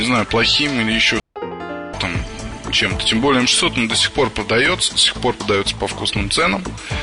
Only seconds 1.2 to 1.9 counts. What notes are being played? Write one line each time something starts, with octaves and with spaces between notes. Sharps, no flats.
G#4
F2 F3 A#4
G#4
F4
D4